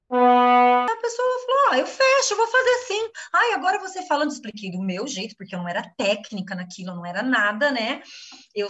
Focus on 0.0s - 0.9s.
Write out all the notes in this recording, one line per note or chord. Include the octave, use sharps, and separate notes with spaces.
B3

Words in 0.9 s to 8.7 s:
a pessoa falou: ah, eu fecho, vou fazer sim. Ai, agora você falando, expliquei do meu jeito, porque eu não era técnica naquilo, não era nada, né? Eu